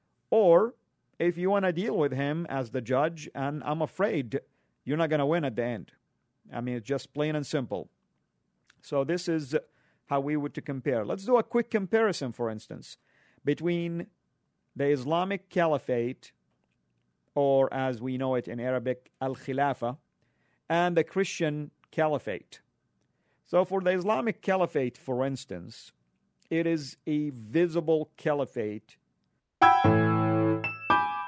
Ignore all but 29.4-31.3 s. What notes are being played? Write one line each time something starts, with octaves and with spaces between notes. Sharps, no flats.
F#5 G5 B5 E6 G#6
A2 E3
E7
G#5 B5 D6 G6